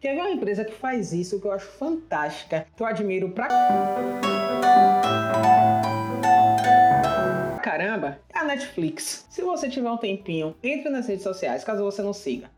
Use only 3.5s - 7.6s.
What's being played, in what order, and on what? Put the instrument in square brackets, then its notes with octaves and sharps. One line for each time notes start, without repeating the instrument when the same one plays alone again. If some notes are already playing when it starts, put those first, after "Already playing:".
Already playing: [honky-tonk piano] B3 [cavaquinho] D5 F#5
[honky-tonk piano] G3
B3
[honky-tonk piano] G3 [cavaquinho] C#5 E5
[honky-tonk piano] B3
[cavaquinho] D5 F#5
[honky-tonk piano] G3
[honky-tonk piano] A2 [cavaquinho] E5 G5
[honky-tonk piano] A2 [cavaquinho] B5
[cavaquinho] F#5 A5
[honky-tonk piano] A2
[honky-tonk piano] A2 [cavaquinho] G5 B5
[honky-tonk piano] B3
[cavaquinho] F#5 A5
[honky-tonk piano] A2
[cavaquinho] G5
[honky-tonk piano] B3 [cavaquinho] F#5 A5
[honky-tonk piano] C#2
[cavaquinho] E5 G5
[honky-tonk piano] F#3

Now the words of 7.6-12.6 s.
caramba? É a Netflix. Se você tiver um tempinho, entre nas redes sociais, caso você não siga.